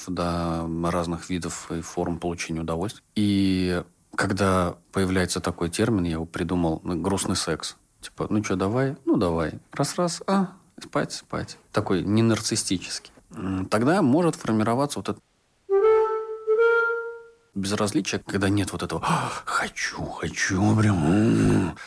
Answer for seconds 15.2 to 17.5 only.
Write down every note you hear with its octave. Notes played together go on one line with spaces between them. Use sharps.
G4
A4
A4
A#4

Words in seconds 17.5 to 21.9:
безразличие, когда нет вот этого «хочу, хочу, прям».